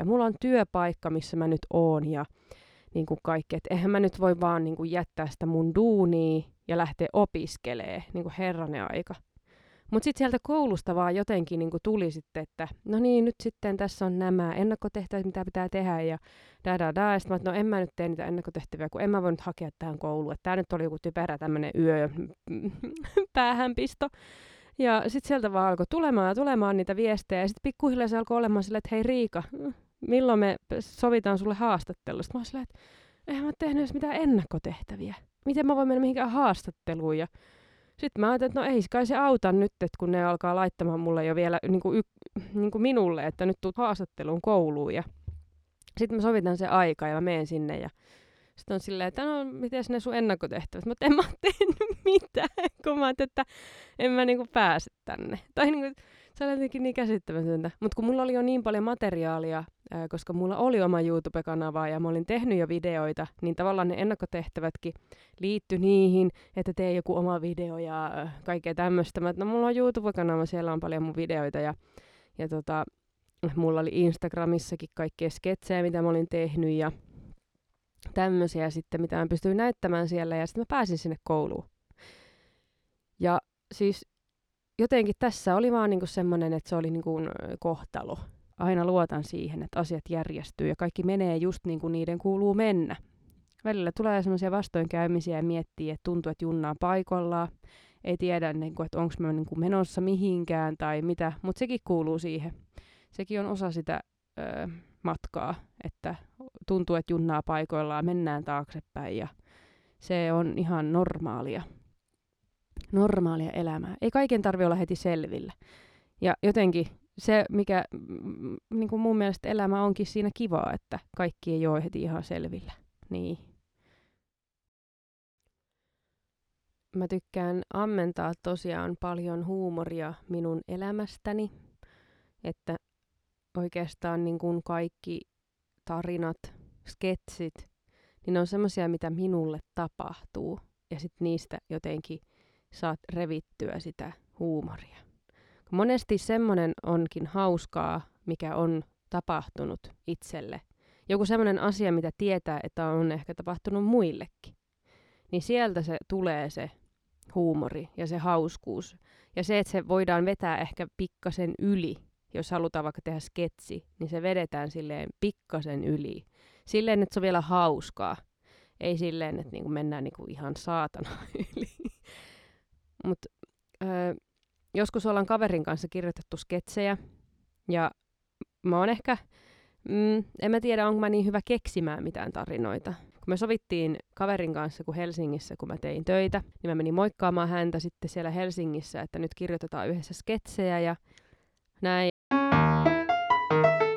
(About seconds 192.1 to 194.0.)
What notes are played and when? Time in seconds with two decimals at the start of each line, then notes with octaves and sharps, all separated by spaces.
192.31 C#4
192.52 D#2
192.85 E4
193.09 F5
193.30 B5
193.50 D#3
193.64 E5
193.80 A4